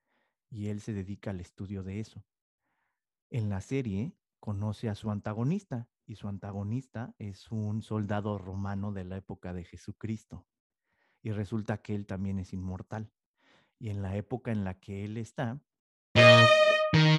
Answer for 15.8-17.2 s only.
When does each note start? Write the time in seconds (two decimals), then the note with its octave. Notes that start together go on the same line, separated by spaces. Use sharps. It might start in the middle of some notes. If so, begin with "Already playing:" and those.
16.16 A#2 D#5
16.94 D#3